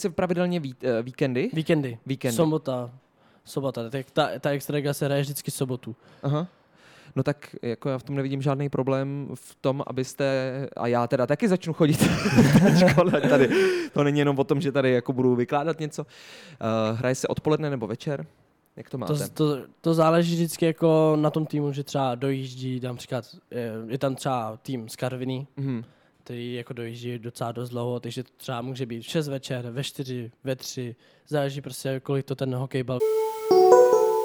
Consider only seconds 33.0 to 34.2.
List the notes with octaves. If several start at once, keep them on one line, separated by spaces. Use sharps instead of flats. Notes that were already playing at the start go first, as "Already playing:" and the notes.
Already playing: A4
F#4
B4
A4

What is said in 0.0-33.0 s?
se pravidelně ví, e, víkendy? Víkendy. Víkendy. Sobota. Sobota. Tak ta, ta extraliga se hraje vždycky sobotu. Aha. No tak jako já v tom nevidím žádný problém v tom, abyste, a já teda taky začnu chodit škole tady. To není jenom o tom, že tady jako budu vykládat něco. Uh, hraje se odpoledne nebo večer? Jak to máte? To, to, to, záleží vždycky jako na tom týmu, že třeba dojíždí, například je, je tam třeba tým z Karviny, Mhm. který jako dojíždí docela dost dlouho, takže to třeba může být v 6 večer, ve 4, ve 3, záleží prostě, kolik to ten hokejbal